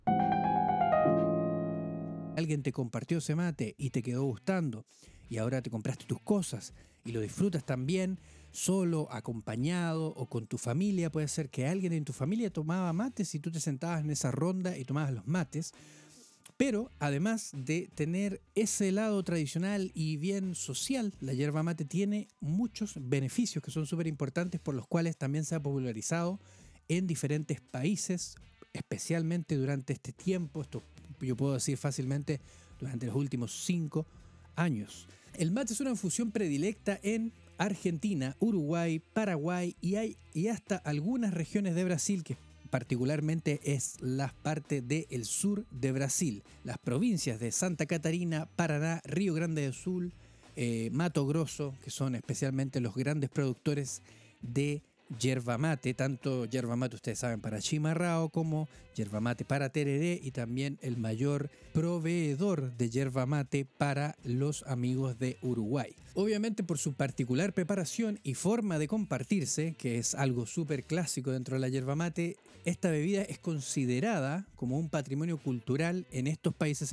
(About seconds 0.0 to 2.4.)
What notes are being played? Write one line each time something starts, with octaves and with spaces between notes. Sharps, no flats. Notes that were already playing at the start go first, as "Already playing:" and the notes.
G#2 E3 G3 C4 F#5
G5
G5
G#5
F#5
F#5
F5
D#5
G#2 E3 A3 C#4 F4